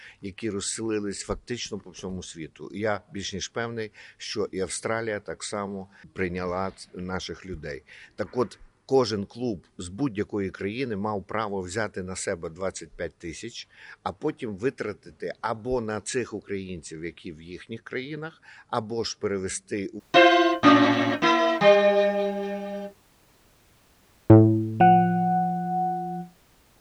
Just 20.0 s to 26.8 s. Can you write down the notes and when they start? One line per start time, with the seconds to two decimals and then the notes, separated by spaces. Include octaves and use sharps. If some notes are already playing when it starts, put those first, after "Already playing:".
20.14 E4 F4 C5
20.63 A2 C#4
21.22 A#3 E4
21.61 G3
24.30 A2
24.80 F3 F#5